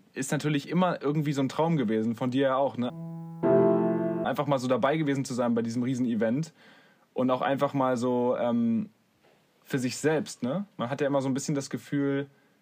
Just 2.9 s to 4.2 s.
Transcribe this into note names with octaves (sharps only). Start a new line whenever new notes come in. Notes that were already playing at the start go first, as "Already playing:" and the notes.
Already playing: E3
C3 F3 A3 C4 E4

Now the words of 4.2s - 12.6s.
Einfach mal so dabei gewesen zu sein bei diesem Riesen-Event und auch einfach mal so ähm, für sich selbst, ne? Man hat ja immer so ein bisschen das Gefühl,